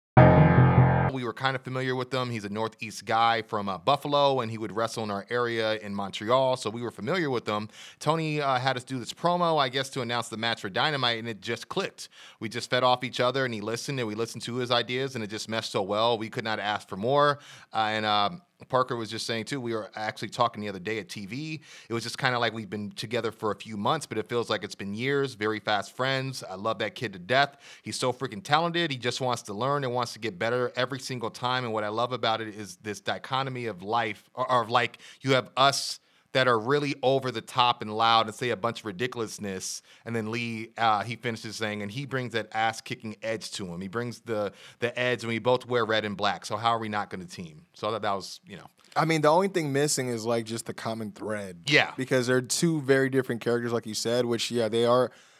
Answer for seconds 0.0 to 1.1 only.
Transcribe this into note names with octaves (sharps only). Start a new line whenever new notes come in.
F1 F2 C3 F3 D#4
D#3
C3
C3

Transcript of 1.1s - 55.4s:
We were kind of familiar with him. He's a Northeast guy from uh, Buffalo, and he would wrestle in our area in Montreal, so we were familiar with him. Tony uh, had us do this promo, I guess, to announce the match for Dynamite, and it just clicked. We just fed off each other, and he listened, and we listened to his ideas, and it just meshed so well. We could not ask for more, uh, and." Um, Parker was just saying too. We were actually talking the other day at TV. It was just kind of like we've been together for a few months, but it feels like it's been years. Very fast friends. I love that kid to death. He's so freaking talented. He just wants to learn and wants to get better every single time. And what I love about it is this dichotomy of life, or, or like you have us that are really over the top and loud and say a bunch of ridiculousness. And then Lee, uh, he finishes saying, and he brings that ass kicking edge to him. He brings the the edge, and we both wear red and black. So how are we not going to team? So that that was, you know, I mean, the only thing missing is like just the common thread. Yeah. Because they're two very different characters, like you said, which, yeah, they are.